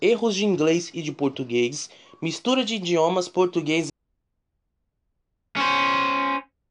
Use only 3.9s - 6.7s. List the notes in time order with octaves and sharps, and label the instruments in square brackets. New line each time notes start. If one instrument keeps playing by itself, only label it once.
[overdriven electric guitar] C#4 C5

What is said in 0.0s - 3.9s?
erros de inglês e de português, mistura de idiomas português